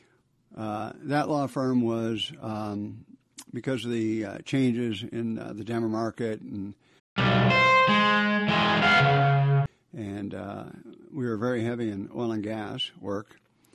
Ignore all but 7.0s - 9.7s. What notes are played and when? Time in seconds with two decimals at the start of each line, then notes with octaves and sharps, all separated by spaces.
7.18 B1 G3
7.50 C5
7.89 G#3
8.48 E3 G#3
8.82 B3 F5
9.00 C#3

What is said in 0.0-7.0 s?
uh, that law firm was um, because of the uh, changes in uh, the Denver market and